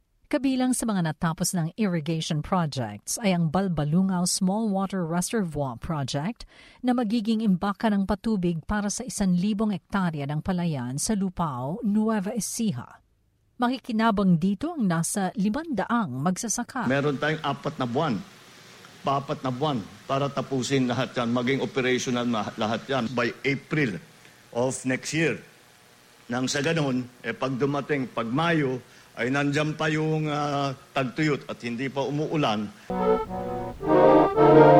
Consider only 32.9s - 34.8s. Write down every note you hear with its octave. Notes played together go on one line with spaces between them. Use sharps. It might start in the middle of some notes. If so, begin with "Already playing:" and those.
Already playing: F#3 B3
A4
A#2 F#3 B3
D3 F3 A#3 D#4 G4
F#4
G4
D3 F3 A#3 D#4 A4
A#4